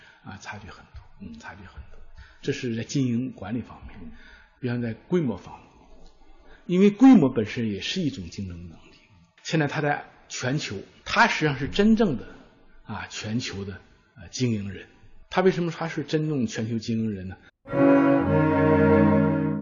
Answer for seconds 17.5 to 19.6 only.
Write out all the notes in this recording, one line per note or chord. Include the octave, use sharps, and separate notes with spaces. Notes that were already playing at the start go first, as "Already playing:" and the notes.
C#3 E3 F#3 C#4
F#2 D#3 G#3 C#4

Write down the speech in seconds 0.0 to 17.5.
啊差距很多，嗯，差距很多，这是在经营管理方面，比方在规模方面。因为规模本身也是一种竞争能力。现在他在全球，他实际上是真正的啊全球的呃经营人。他为什么他是真正全球经营人呢？